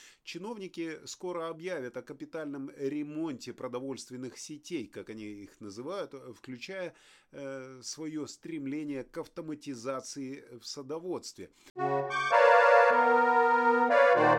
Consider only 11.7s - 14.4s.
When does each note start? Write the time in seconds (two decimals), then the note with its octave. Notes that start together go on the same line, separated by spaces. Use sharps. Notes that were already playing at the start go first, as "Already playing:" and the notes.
11.78 C#3 F#4
12.10 C#6 D6 G6
12.32 A#4 B4 C#5 D5 F5 A5
12.90 B3 A#4
13.90 B4 C#5 D5 F5
14.16 A#2 D#3 F#4 C5 D5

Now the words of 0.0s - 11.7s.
Чиновники скоро объявят о капитальном ремонте ремонте продовольственных сетей, как они их называют, включая э, свое стремление к автоматизации в садоводстве.